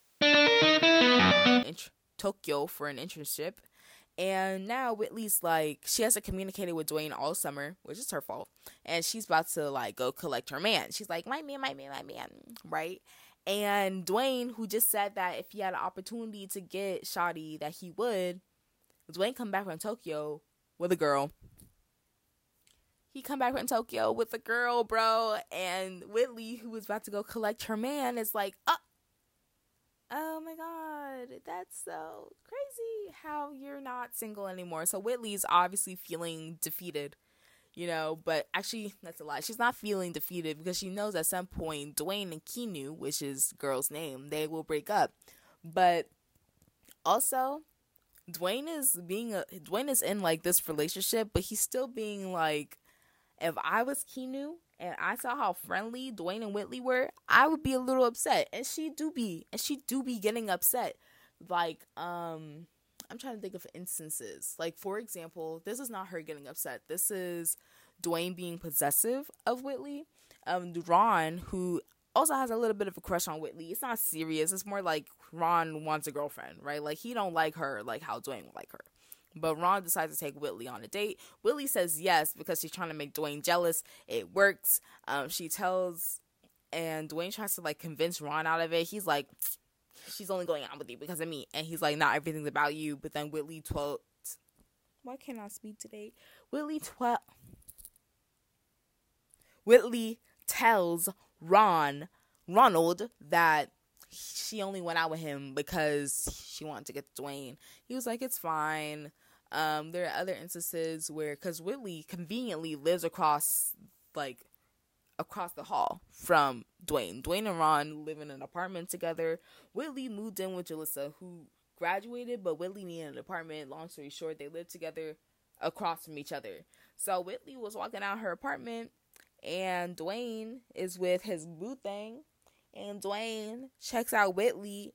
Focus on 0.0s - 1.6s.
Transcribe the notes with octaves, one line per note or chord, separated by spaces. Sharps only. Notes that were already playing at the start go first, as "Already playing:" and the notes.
D4
D4
A#4
D#4
E4
B3
F#2
D5
B3